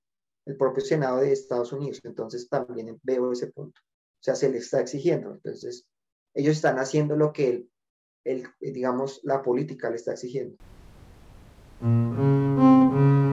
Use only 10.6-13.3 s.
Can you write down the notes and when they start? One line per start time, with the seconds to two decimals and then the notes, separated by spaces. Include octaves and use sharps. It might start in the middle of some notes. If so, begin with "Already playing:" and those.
11.81 A#2
12.15 C#3
12.57 C4
12.92 C#3